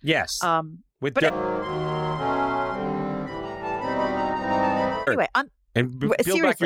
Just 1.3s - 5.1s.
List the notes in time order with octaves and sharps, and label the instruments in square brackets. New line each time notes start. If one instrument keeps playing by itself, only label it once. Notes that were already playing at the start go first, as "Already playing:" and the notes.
Already playing: [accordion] G#2 D#3 F#3 A#3
D#2 D#3 F#3 C6
B2 F#3 A3 C#4
D#2 D3 G3 C4
A2 E3 G3 B5
A#5
A5
E2 B2 G3 C4 D#4 B5
B5
A#5
G#2 E3 G3 C4 D#4 A#5
A#5
A5
B5
A3 B5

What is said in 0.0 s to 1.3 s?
Yes. Um, with but dirt.